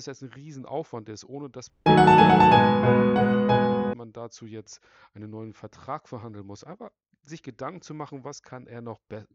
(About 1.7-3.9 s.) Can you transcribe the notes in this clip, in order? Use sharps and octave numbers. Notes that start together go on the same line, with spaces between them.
D#3 F#3 A3 G#5
F#5
A5
D#3 F#3 A3 G#5
F#5
A5
B2 G#3 B3 G#5
B2 G#3 B3
B2 G#3 B3 F#5
B2 G#3 B3 G#5